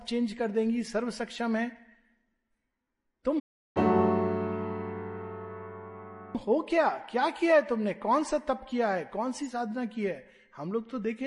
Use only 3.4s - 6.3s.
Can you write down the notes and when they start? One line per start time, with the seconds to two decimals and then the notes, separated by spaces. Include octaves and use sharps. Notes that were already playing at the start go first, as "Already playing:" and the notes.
3.76 G2 F#3 A3 D4 F#4